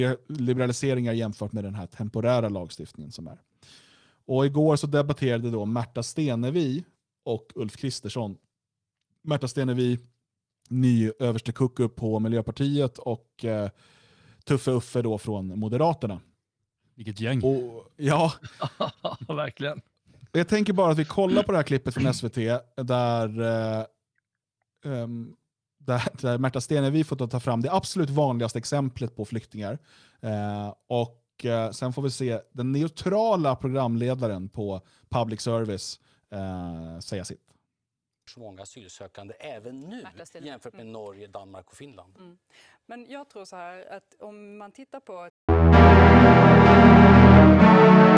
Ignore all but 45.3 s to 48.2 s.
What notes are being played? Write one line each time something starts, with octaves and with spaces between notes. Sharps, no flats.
E2
B2 G3 A#3
E2
B2 G3 A#3
E2
B2 G3 A#3
E2
B2 G3 A#3
D#3
F#3 A3
D#3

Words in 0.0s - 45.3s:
liberaliseringar jämfört med den här temporära lagstiftningen som är. Och igår så debatterade då Märta Stenevi och Ulf Kristersson. Märta Stenevi, ny överste på Miljöpartiet och eh, Tuffe Uffe då från Moderaterna. Vilket gäng. Och, ja, Verkligen. jag tänker bara att vi kollar på det här klippet från SVT där, eh, ehm, där, där Märta Stenevi får ta fram det absolut vanligaste exemplet på flyktingar. Eh, och eh, sen får vi se den neutrala programledaren på public service eh, säga sitt. så många asylsökande även nu jämfört med Norge, Danmark och Finland. Mm. Men jag tror så här att om man tittar på